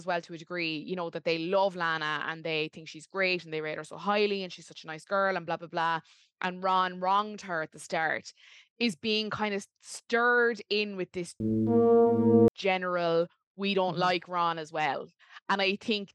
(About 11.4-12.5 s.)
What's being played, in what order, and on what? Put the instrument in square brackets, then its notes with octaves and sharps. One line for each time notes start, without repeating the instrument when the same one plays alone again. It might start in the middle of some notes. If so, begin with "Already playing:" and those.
Already playing: [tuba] A2
[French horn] A#3
[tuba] A2 [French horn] A#3